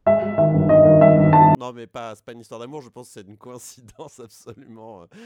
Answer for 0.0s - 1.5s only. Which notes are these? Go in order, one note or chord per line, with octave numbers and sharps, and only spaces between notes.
G#3 E5
G#3
D#3 E5
G1
D#3 D#5
D#3
G1 E5
G1
A5